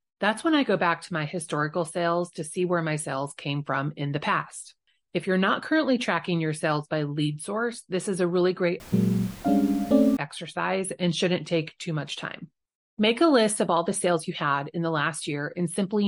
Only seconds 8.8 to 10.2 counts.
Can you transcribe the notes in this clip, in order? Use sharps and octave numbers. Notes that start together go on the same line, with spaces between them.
A#2 F#3 G#3 A#3
G3 G#3 C#4 D4 F5
A3 C4 C#4 D5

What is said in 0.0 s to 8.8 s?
That's when I go back to my historical sales to see where my sales came from in the past. If you're not currently tracking your sales by lead source, this is a really great